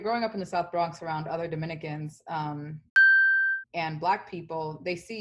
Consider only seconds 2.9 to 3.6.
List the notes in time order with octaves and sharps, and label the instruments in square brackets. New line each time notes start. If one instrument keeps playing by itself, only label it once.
[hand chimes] G6